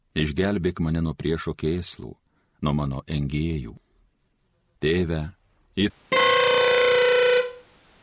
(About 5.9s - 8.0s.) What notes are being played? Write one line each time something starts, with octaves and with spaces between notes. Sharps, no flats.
B4 C5